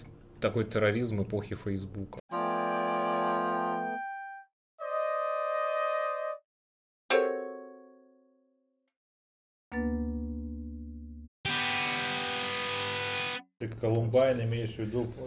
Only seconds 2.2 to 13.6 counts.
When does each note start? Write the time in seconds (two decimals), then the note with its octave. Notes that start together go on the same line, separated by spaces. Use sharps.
2.32 F3 A3 B3 D5 G5 G#5
4.81 C5 D5 D#5
7.10 C4 F#4 G4 A4 A#4 C#5
9.72 D2 A#3 B3 D4 B4 A6
11.45 B3 G4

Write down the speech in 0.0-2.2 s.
такой терроризм эпохи Фейсбука.